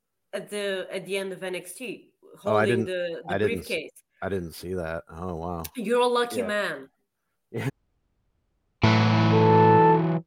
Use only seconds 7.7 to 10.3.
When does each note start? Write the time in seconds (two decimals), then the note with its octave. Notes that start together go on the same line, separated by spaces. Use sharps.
8.83 A2 E3 F#3
9.33 A4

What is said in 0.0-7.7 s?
at the at the end of NXT Oh, I holding didn't- the, the I didn't s- briefcase. I didn't see that. Oh wow. You're a lucky Yeah. man.